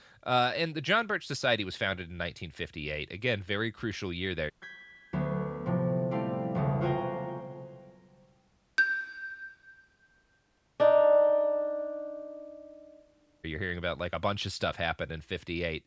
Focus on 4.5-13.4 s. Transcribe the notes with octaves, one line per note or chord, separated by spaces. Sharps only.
G6 G#6 B6
D2 F#3 B3
A2 C3 F3
G3 A3 C4 E4 D5 F5
E1 B1 C#3
F4 F#4 C5 G5 G#5 A#5
G6
D4 D#4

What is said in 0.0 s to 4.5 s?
Uh, and the John Birch Society was founded in 1958. Again, very crucial year there.